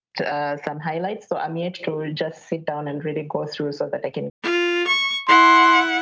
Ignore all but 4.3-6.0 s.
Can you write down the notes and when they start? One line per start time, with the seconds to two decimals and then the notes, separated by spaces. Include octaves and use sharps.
4.44 F4
4.87 C#6
5.28 E4 F#5 C6